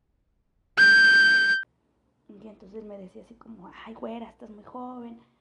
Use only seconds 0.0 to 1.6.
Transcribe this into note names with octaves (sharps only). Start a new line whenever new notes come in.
G6